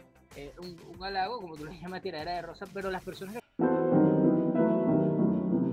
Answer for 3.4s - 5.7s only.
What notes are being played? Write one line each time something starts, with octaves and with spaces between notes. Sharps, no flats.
E3 B3 F#4 A4 C5
F#2 D#3 G3 C4 D#4
E3 B3 E4
F#3 A3 E4 B4 E5
D#2 D#3 F#3
F#2 F#3 A3 E4
C3 E3 B3 E4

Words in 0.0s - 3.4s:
eh, un, un, halago, como tú le llamas, tiradera de rosa, pero las personas que